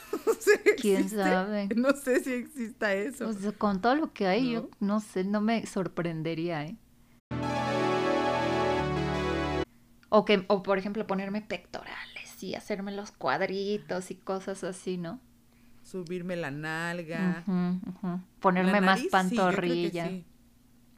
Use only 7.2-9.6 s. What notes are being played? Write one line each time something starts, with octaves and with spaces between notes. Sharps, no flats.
E2 B2 A3 D4
E5 G#5
D5
C#5 E5
F#4 A4
E4 G#4
E4 G#4
E4
F#4
E4
D2 D3 F#3 F#4
E4 G#4
G#4 B4